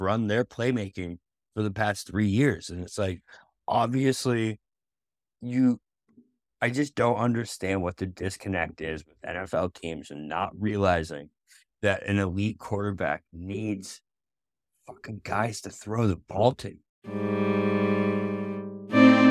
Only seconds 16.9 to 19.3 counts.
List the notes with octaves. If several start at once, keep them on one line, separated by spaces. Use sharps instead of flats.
G#2 G3
A2 C4 D#4 D5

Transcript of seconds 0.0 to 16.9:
run their playmaking for the past three years, and it's like obviously you I just don't understand what the disconnect is with NFL teams and not realizing that an elite quarterback needs fucking guys to throw the ball to.